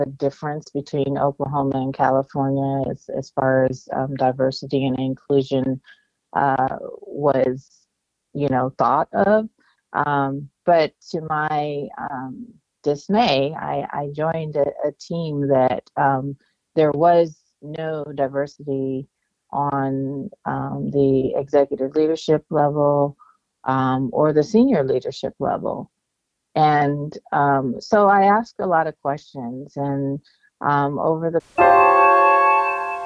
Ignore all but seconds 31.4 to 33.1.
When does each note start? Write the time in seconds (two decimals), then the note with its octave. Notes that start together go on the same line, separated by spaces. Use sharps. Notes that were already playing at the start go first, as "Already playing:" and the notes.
31.58 F4 G4 C5 C#5 A5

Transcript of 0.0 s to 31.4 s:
a difference between Oklahoma and California as, as far as um, diversity and inclusion uh, was, you know, thought of. Um, but to my um, dismay, I, I joined a, a team that um, there was no diversity on um, the executive leadership level um, or the senior leadership level. And um, so I asked a lot of questions. And um, over the